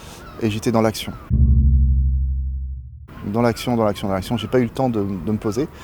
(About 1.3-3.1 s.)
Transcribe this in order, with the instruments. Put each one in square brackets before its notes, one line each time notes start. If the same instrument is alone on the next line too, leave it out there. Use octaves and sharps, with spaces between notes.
[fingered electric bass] D#1 C2 A3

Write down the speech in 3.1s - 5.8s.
Dans l'action, dans l'action, dans l'action. J'ai pas eu le temps de, me poser.